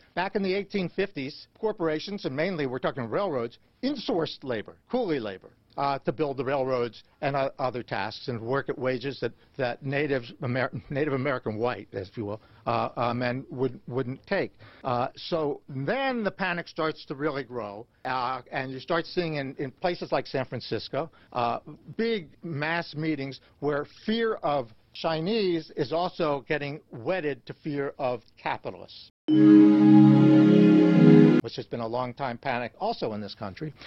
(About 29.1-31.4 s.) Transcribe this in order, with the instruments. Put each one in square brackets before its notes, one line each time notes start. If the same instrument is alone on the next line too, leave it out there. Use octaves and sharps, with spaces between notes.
[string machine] C#3 G#3 C#4 G#4 [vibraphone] D#4
[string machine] F3 G#3 C#4 F4 G#4
D#3 G#3 B3 F4 G#4